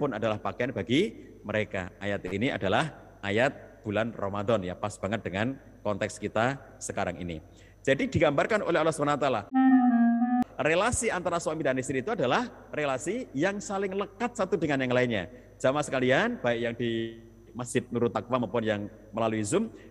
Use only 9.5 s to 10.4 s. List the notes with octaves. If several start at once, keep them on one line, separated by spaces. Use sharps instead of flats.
C4
B3
A#3
B3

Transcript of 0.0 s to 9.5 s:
pun adalah pakaian bagi mereka. Ayat ini adalah ayat bulan Ramadan ya pas banget dengan konteks kita sekarang ini. Jadi digambarkan oleh Allah SWT,